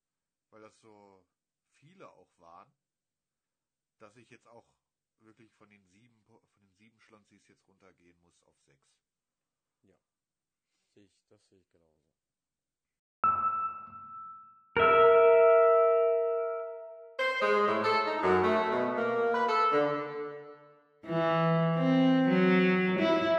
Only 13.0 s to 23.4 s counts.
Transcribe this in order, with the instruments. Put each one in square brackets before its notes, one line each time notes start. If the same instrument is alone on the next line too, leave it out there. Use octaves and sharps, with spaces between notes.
[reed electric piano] E6
[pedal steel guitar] A#4 E5
[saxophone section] C5
G#3
A2
A4
D#4
F#2
A3
B2
A#3
B4
A4
D3
[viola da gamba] E3
C4
F#3
E4